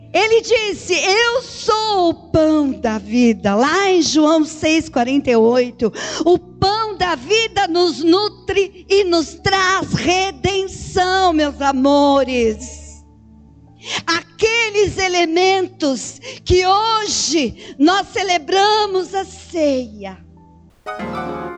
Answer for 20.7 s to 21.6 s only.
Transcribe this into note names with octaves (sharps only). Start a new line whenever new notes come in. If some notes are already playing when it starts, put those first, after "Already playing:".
G#4 D#5 F#5 D#6
D#2 A#2 F3 G3 G#3 F4
F#5 D6 E6
C#4 F4 G#4
F4 F#4